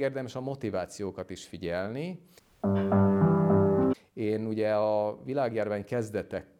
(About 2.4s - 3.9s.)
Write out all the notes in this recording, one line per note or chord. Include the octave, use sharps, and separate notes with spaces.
G2
G2
E3
G2
C4